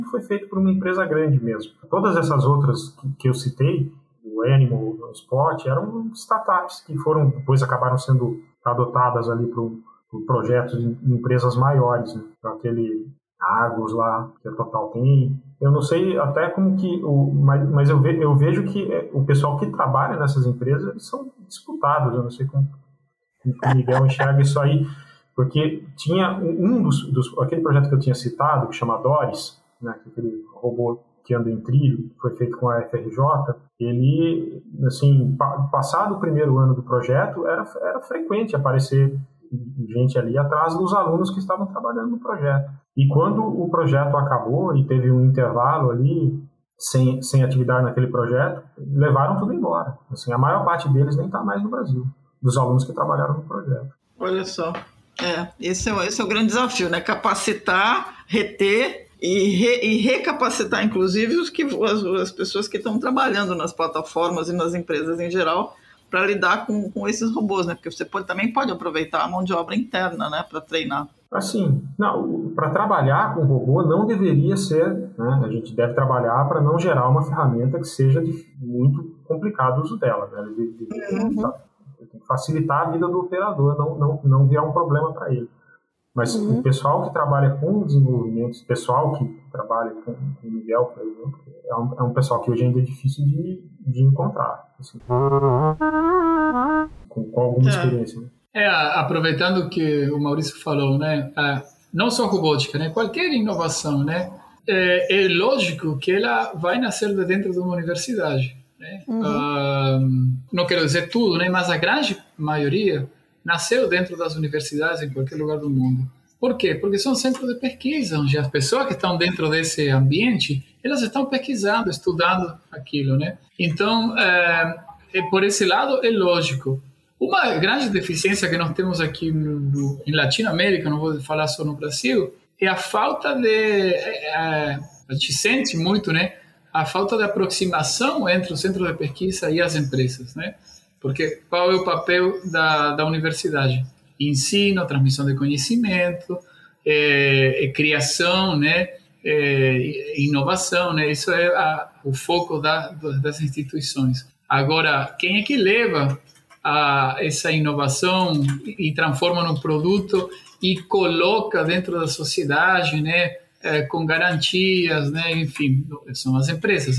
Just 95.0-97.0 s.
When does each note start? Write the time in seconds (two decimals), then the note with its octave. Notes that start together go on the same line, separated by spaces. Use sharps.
95.09 B2
95.19 C#3
95.30 C#3
95.40 C#3
95.50 B2
95.60 D#3
95.81 D#4
95.91 D#4
96.02 E4
96.12 F#4
96.22 E4
96.37 D#4
96.52 B3
96.67 D#4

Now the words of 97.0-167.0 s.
com, com alguma é. experiência. Né? É, aproveitando o que o Maurício falou, né? não só robótica, né? Qualquer inovação, né? É, é, lógico que ela vai nascer de dentro de uma universidade. Né? Uhum. Uh, não quero dizer tudo, né? Mas a grande maioria nasceu dentro das universidades em qualquer lugar do mundo. Por quê? Porque são centros de pesquisa, onde as pessoas que estão dentro desse ambiente, elas estão pesquisando, estudando aquilo, né? Então, é, é por esse lado é lógico. Uma grande deficiência que nós temos aqui no, em Latinoamérica, não vou falar só no Brasil, é a falta de. É, a gente sente muito, né? A falta de aproximação entre o centro de pesquisa e as empresas, né? Porque qual é o papel da, da universidade? Ensino, transmissão de conhecimento, é, é criação, né? É, inovação, né? Isso é a, o foco da, das instituições. Agora, quem é que leva a essa inovação e transforma num produto e coloca dentro da sociedade, né, é, com garantias, né, enfim, são as empresas.